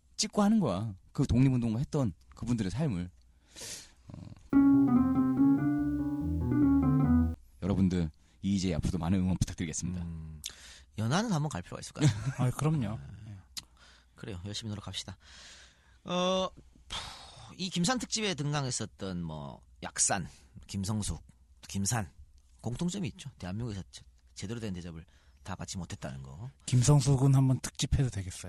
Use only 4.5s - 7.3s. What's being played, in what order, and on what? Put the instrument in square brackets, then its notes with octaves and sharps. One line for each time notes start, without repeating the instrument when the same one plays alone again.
[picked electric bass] C2 C#4
C3
B3
F2 C4
C3 C4
D2 C#4
C#3 D4
C#2
C#3
E2
B2
D4
D#2 C#4
D3 C4
C4
E2 B3